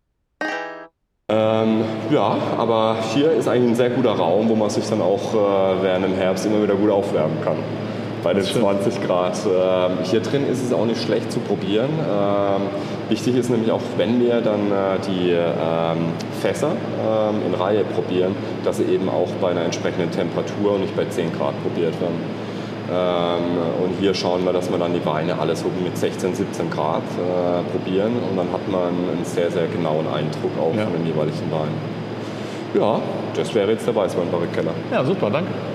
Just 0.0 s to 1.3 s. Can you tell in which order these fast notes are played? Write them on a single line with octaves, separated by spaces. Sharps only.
D#4 G#4 G4 E3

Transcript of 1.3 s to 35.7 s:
Ähm, ja, aber hier ist eigentlich ein sehr guter Raum, wo man sich dann auch während dem Herbst immer wieder gut aufwärmen kann bei den 20 Grad. Ähm, hier drin ist es auch nicht schlecht zu probieren. Ähm, wichtig ist nämlich auch, wenn wir dann äh, die ähm, Fässer in Reihe probieren, dass sie eben auch bei einer entsprechenden Temperatur und nicht bei 10 Grad probiert werden. Und hier schauen wir, dass wir dann die Weine alle so mit 16, 17 Grad äh, probieren und dann hat man einen sehr, sehr genauen Eindruck auch ja. von den jeweiligen Weinen. Ja, das wäre jetzt der Weißweinbarrikeller. Ja, super, danke.